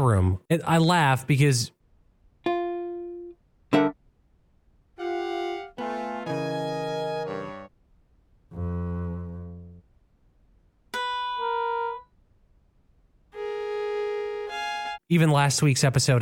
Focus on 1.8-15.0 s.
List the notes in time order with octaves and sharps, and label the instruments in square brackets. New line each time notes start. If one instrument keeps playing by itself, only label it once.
[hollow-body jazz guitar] F4
D3 G3 D4 A#4 E5 F#5
[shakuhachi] F4 [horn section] G4 F5 F#5
[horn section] A3 F4 [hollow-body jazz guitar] B3 [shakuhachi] G#5
[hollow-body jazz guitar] C#3 E3 [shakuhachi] A#4 [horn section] D#5 G#5
[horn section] G2 C#5
[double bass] F2
[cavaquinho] B4
[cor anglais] A#4
[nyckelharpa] G#4 A#4
F5 G#5